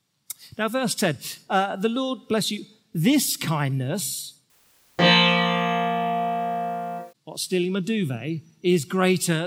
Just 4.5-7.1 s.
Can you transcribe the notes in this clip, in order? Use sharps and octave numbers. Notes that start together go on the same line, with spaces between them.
F3 A#3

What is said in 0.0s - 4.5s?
Now, verse 10 uh, the Lord bless you. This kindness,